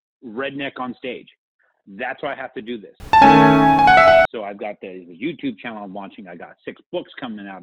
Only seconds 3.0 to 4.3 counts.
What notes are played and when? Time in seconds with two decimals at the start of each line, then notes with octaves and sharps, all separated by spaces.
3.13 A5
3.21 D#3 A3 C#4 G#5
3.79 G#5
3.87 F#5
3.97 E5
4.08 F#5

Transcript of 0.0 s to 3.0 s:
redneck on stage. That's why I have to do this.